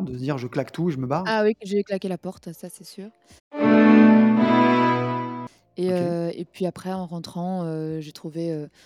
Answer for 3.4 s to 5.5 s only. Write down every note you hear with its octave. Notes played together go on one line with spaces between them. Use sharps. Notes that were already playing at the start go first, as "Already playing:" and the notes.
B2 A3 D4
B2 B3 E4